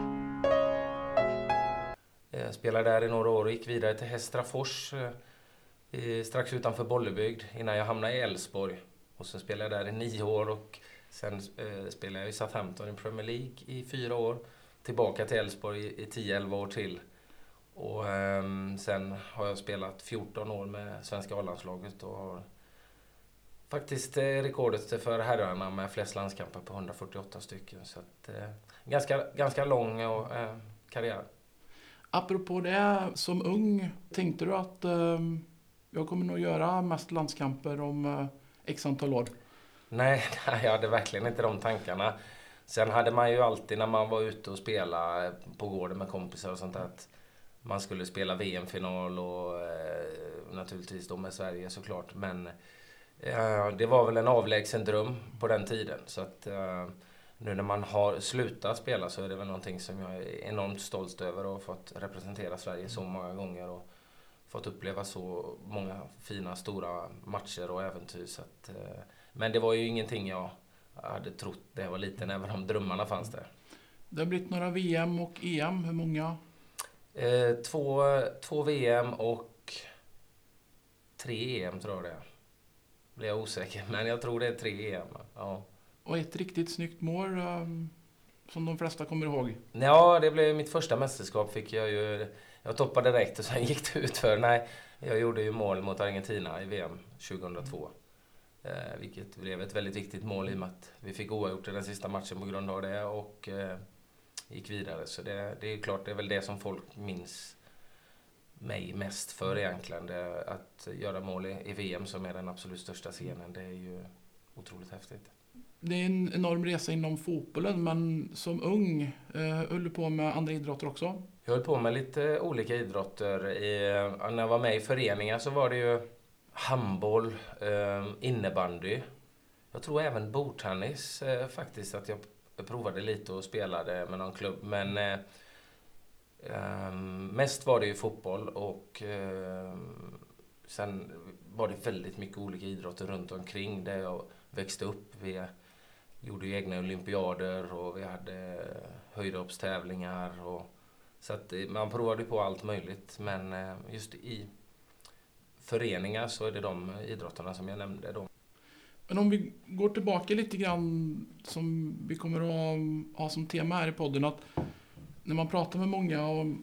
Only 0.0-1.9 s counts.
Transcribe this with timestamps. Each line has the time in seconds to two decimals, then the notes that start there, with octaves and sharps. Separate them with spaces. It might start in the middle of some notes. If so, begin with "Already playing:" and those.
Already playing: C#3 G#3
0.44 C#5
0.51 D#5
1.17 B2 G#3 E5
1.49 G#5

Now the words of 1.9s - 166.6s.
Spelade där i några år och gick vidare till Hästrafors strax utanför Bollebygd innan jag hamnade i Elfsborg. Och sen spelade jag där i nio år och sen spelade jag i Southampton i Premier League i fyra år. Tillbaka till Elfsborg i, i 10-11 år till. Och eh, sen har jag spelat 14 år med svenska A-landslaget och har faktiskt eh, rekordet för herrarna med flest landskamper på 148 stycken. Så att, eh, ganska, ganska lång och, eh, karriär. Apropå det, som ung, tänkte du att eh, jag kommer nog göra mest landskamper om x antal år? Nej, jag hade verkligen inte de tankarna. Sen hade man ju alltid när man var ute och spelade på gården med kompisar och sånt där att man skulle spela VM-final och eh, naturligtvis då med Sverige såklart. Men eh, det var väl en avlägsen dröm på den tiden. Så att eh, nu när man har slutat spela så är det väl någonting som jag är enormt stolt över och fått representera Sverige så många gånger och fått uppleva så många fina stora matcher och äventyr. Så att, eh, men det var ju ingenting jag hade trott jag var liten, även om drömmarna fanns där. Det har blivit några VM och EM, hur många? Eh, två, två VM och tre EM tror jag det är. Blir jag osäker, men jag tror det är tre EM. Ja. Och ett riktigt snyggt mål um, som de flesta kommer ihåg. Ja, det blev mitt första mästerskap. Fick jag ju... Jag toppade direkt och sen gick det ut för. Nej, jag gjorde ju mål mot Argentina i VM 2002. Eh, vilket blev ett väldigt viktigt mål i och med att vi fick oavgjort i den sista matchen på grund av det och eh, gick vidare. Så det, det är klart, det är väl det som folk minns mig mest för egentligen. Det, att göra mål i, i VM som är den absolut största scenen, det är ju otroligt häftigt. det är en enorm resa inom fotbollen men som ung eh, höll du på med andra idrotter också? Jag höll på med lite olika idrotter. I, när jag var med i föreningar så var det ju handboll, eh, innebandy. Jag tror även bordtennis eh, faktiskt att jag provade lite och spelade med någon klubb. Men eh, ehm, mest var det ju fotboll och sen var det väldigt mycket olika idrotter runt omkring där jag växte upp. Vi gjorde ju egna olympiader och vi hade höjdhoppstävlingar. Och, så att man provade på allt möjligt men just i föreningar så är det de idrotterna som jag nämnde. Då. Men om vi går tillbaka lite grann som vi kommer att ha som tema här i podden. att När man pratar med många och